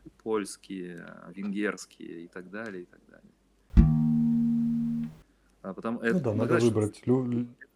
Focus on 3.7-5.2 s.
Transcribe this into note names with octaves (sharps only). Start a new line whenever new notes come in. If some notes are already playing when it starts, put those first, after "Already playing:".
D#3 A#3